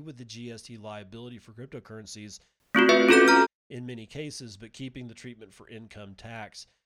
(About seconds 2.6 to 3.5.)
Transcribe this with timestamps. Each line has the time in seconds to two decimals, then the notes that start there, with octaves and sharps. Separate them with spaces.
2.75 A3 C4 F4 F#4
2.89 C4 B4 E5
3.09 C#4 F4 F#4 A4 D6 G6
3.28 A#5 F6